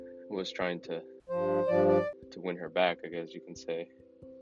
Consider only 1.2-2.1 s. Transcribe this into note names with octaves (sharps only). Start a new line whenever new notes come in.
G2 F3 C5
G2 F3 D5
D5